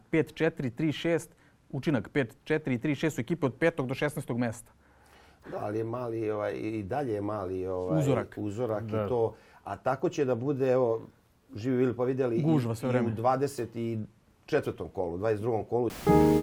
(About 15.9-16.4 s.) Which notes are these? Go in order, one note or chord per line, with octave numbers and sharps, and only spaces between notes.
D#2 D#3 G#3 G#4